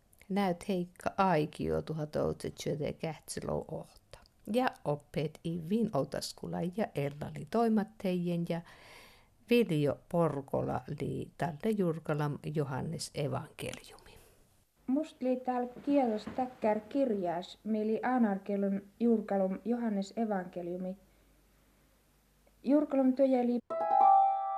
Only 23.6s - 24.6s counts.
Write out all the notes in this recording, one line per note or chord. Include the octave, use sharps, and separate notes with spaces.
E5
G#5
G5
D6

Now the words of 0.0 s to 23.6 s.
Näyt Heikka Aikio 1900 kähtsilou ohta. Ja oppeet Ivin Otaskula ja Ellali toimattejen ja Viljo Porkola li tälle Jurkalam Johannes evankeliumi. Must li täällä kielos täkkär kirjaas, mili anarkelun Jurkalum Johannes evankeliumi. Jurkalum töjäli